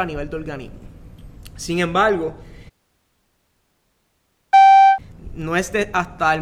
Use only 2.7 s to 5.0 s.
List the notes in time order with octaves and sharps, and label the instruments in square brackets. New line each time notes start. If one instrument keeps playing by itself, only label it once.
[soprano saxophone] G5